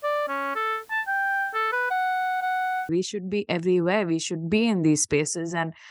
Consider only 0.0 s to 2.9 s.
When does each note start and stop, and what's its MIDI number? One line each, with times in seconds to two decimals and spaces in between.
0.03 0.24 74
0.28 0.52 61
0.55 0.77 69
0.91 1.01 81
1.07 1.49 79
1.54 1.68 69
1.72 1.86 71
1.91 2.38 78
2.42 2.83 78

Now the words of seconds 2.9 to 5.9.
We should be everywhere. We should be in these spaces and